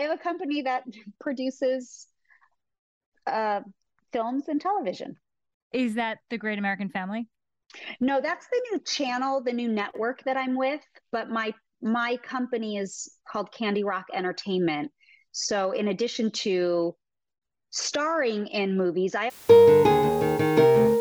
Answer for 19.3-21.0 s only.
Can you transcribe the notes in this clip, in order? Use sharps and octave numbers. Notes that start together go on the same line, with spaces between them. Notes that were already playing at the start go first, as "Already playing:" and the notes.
G2 A#4
D3
D#2 G#4
D#2
D#3
D#3
C3 A#4
D2